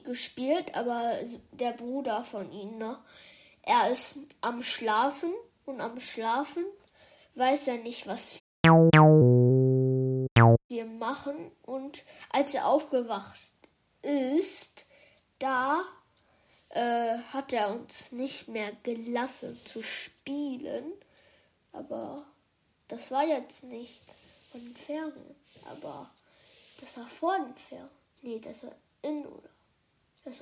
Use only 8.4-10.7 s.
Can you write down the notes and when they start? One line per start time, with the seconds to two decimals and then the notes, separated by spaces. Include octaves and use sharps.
8.64 E3
8.93 D#3
9.21 B2
9.50 C3
10.36 A#2